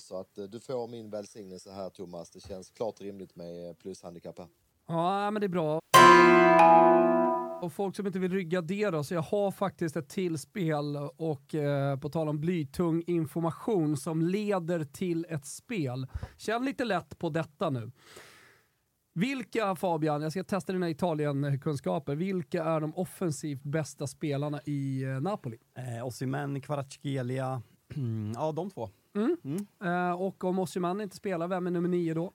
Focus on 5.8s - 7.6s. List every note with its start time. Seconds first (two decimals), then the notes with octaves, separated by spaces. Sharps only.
5.94 F3 B3 E4 C6
6.59 G#5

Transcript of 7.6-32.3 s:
Och folk som inte vill rygga det då, så jag har faktiskt ett till spel och eh, på tal om blytung information som leder till ett spel. Känn lite lätt på detta nu. Vilka, Fabian, jag ska testa dina Italien-kunskaper, vilka är de offensivt bästa spelarna i eh, Napoli? Eh, Osimhen, Kvaratskhelia, ja de två. Mm. Mm. Eh, och om Osimhen inte spelar, vem är nummer nio då?